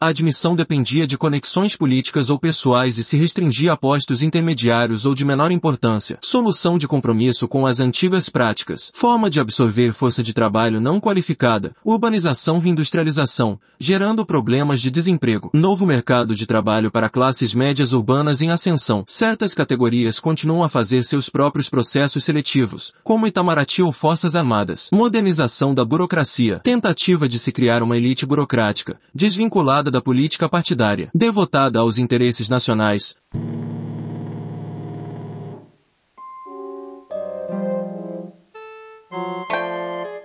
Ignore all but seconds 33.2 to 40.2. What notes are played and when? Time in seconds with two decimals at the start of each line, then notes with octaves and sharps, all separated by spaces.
33.34 A2 D3 E3 A#3
36.18 C6
36.47 C#4 F#4 G4
37.11 G2 F#3 C5 D5 D#5
37.48 F3 G3 C5
37.92 E4 G#4 C5
38.55 A4
39.12 F3 F#3 C6
39.50 F3 A3 D5 G5
40.04 G#4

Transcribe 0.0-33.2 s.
A admissão dependia de conexões políticas ou pessoais e se restringia a postos intermediários ou de menor importância. Solução de compromisso com as antigas práticas. Forma de absorver força de trabalho não qualificada. Urbanização e industrialização, gerando problemas de desemprego. Novo mercado de trabalho para classes médias urbanas em ascensão. Certas categorias continuam a fazer seus próprios próprios processos seletivos, como Itamaraty ou Forças Armadas. Modernização da burocracia. Tentativa de se criar uma elite burocrática, desvinculada da política partidária, devotada aos interesses nacionais,